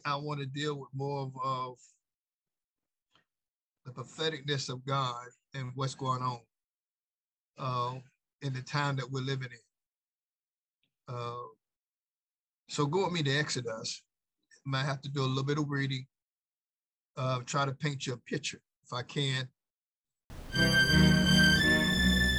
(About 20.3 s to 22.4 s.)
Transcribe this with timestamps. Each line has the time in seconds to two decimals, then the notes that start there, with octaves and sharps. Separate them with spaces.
20.54 C2 C3 E3 G6
20.89 D#2 D#3 F#3
21.24 D#2 D#3 F#3 G6
21.58 D#2 D#3 F#3 A6
21.94 C2 B2 F#3